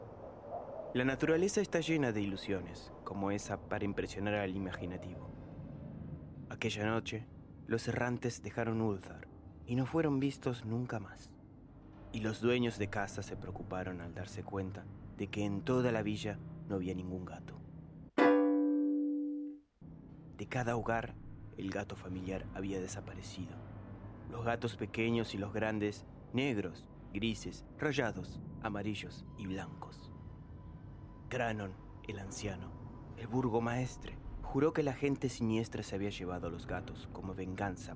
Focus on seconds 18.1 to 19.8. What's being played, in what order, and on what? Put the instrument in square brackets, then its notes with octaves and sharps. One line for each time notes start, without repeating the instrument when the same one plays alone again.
[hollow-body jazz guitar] D4 G4 B4 C#5 F5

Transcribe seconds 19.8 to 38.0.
De cada hogar, el gato familiar había desaparecido. Los gatos pequeños y los grandes, negros, grises, rayados, amarillos y blancos. Cranon, el anciano, el burgomaestre, juró que la gente siniestra se había llevado a los gatos como venganza